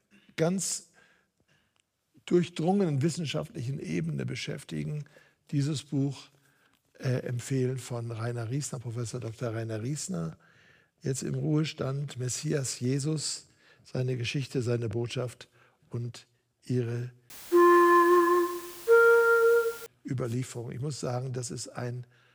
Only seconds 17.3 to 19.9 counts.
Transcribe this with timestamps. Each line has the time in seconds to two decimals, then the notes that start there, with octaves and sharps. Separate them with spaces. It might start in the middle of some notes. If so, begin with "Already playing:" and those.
17.52 F4
18.87 A#4